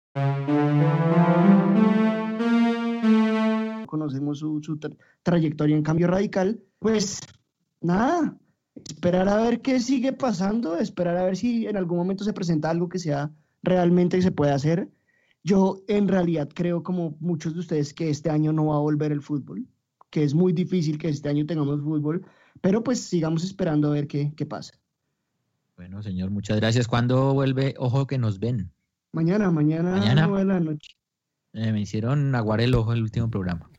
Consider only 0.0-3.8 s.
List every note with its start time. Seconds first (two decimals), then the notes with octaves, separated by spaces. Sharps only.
0.15 C#3
0.47 D3
0.80 E3
1.10 F3
1.43 G3
1.75 A3
2.39 A#3
3.02 A3
3.34 A3